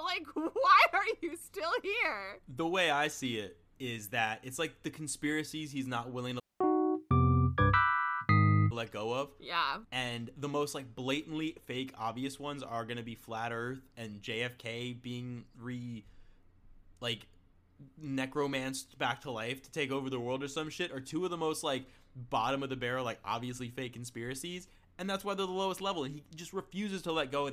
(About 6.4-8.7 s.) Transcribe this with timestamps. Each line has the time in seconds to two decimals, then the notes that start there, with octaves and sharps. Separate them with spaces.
6.60 D#4 F#4
7.11 F2 C3 B3 D6
7.58 C2 G2 B4 D6 G#6
7.73 B5 D6 E6 F#6 G6 B6
8.29 G#2 D#3 D#6 B6 C7